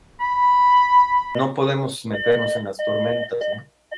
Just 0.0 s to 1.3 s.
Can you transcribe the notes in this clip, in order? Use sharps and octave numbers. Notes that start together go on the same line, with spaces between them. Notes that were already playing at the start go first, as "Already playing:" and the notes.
B5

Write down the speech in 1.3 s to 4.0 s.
no podemos meternos en las tormentas. ¿no?